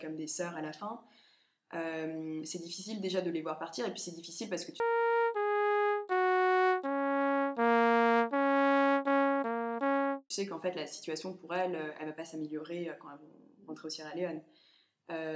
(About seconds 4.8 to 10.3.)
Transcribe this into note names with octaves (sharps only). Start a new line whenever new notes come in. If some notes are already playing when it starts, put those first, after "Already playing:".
Already playing: A#4
G#4
F#4
C#4
A#3
C#4
C#4
A#3
C#4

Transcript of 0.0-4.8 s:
comme des sœurs à la fin. Euh, c'est difficile déjà de les voir partir, et puis c'est difficile parce que tu